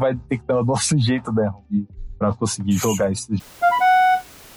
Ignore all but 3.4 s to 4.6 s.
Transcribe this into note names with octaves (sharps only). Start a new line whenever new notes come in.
F5
B5
F#5